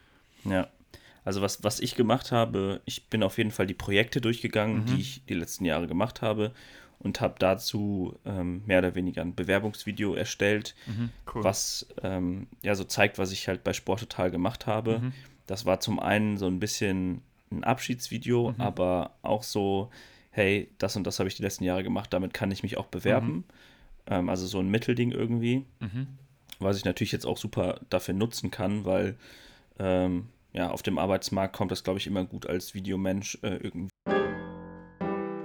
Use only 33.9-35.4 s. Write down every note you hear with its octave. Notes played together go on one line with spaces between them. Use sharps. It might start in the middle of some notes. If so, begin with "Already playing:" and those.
G3 G#3 D4 G4 C5 G#6
F1
E3 G3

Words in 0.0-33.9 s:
Ja, also was, was ich gemacht habe, ich bin auf jeden Fall die Projekte durchgegangen, mhm. die ich die letzten Jahre gemacht habe und habe dazu ähm, mehr oder weniger ein Bewerbungsvideo erstellt, mhm, cool. was ähm, ja so zeigt, was ich halt bei Sporttotal gemacht habe. Mhm. Das war zum einen so ein bisschen ein Abschiedsvideo, mhm. aber auch so, hey, das und das habe ich die letzten Jahre gemacht, damit kann ich mich auch bewerben. Mhm. Ähm, also so ein Mittelding irgendwie, mhm. was ich natürlich jetzt auch super dafür nutzen kann, weil ähm, ja, auf dem Arbeitsmarkt kommt das, glaube ich, immer gut als Videomensch, äh, irgendein